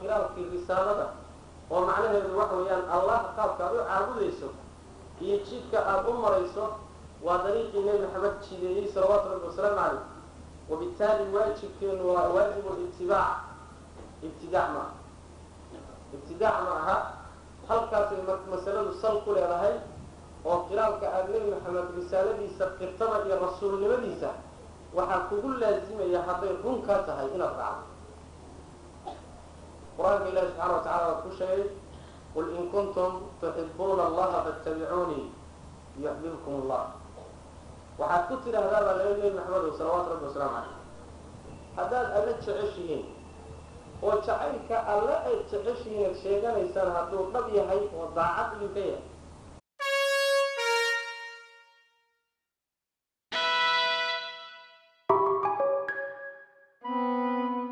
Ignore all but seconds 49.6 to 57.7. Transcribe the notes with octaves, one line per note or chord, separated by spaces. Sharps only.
C#5
A#4
B4 E5
G4 E5 A#5 B5 C#6 D6
C#6
G#5 D6
C#5
G#6
B3 C4 B5